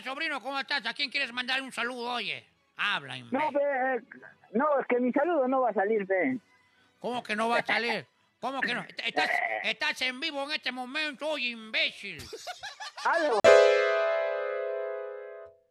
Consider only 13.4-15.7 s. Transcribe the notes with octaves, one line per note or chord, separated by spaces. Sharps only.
G#4 B4 C5 D5 E5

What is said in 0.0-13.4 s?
sobrino, ¿cómo estás? ¿A quién quieres mandar un saludo, oye? Habla, No, pe, eh, no, es que mi saludo no va a salir, pe. ¿Cómo que no va a salir? ¿Cómo que no? Estás, estás en vivo en este momento, oye, imbécil. Algo